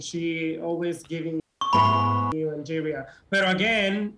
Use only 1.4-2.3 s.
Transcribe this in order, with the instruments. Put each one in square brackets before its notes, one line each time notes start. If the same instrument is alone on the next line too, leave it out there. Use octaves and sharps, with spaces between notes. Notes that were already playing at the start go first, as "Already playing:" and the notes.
[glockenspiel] C#6
[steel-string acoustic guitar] G#2 G#3 B3 E4 [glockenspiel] B5